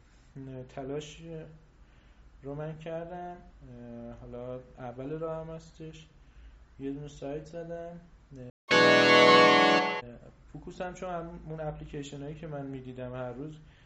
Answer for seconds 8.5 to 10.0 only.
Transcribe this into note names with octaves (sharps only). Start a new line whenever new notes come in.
B2 E3 G#3 D4 C#5 F#5 C#6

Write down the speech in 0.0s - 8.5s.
تلاش رو من کردم حالا اول راه هم هستش. یه دونه سایت زدم